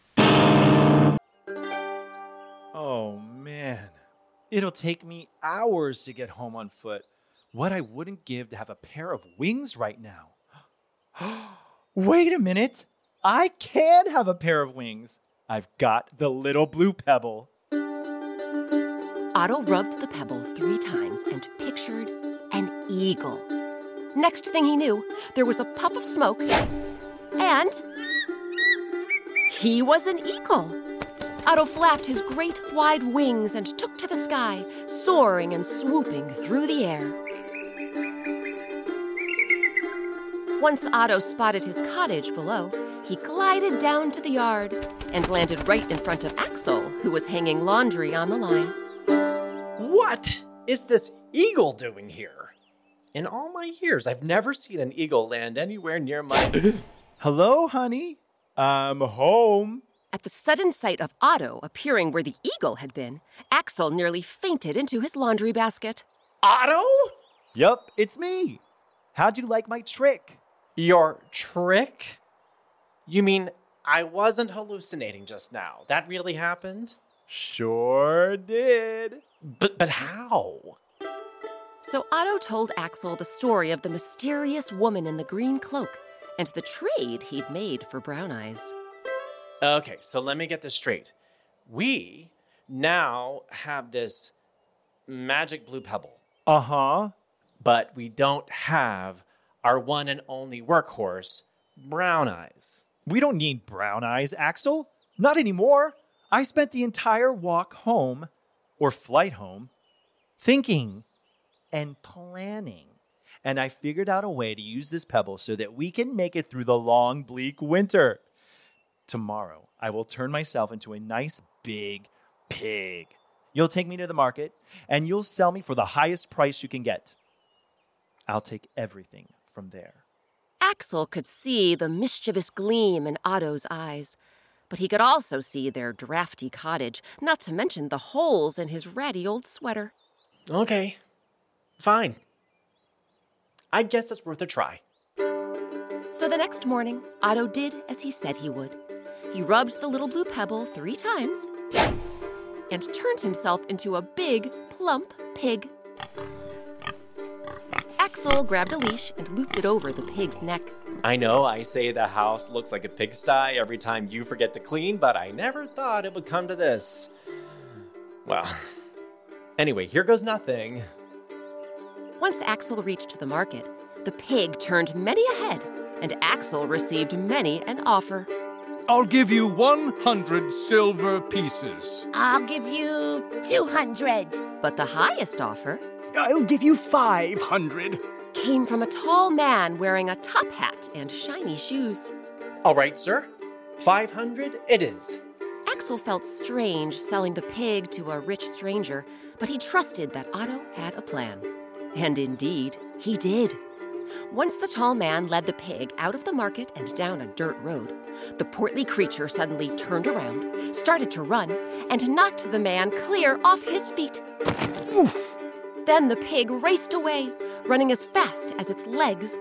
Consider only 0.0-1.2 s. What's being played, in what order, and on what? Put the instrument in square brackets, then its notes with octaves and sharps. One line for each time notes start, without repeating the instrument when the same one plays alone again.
[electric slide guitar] D3 G#3 A#3 D#4 G4 A4